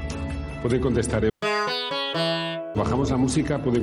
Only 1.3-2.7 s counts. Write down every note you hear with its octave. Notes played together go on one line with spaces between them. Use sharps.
G#3
B3
C#4
E3